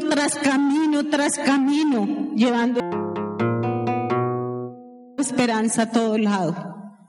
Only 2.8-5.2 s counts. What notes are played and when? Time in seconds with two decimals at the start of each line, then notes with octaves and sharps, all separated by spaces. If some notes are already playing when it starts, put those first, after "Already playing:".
Already playing: F3
2.92 G#2
3.16 G#2
3.39 A#2
3.63 B3
3.87 B3
4.10 B2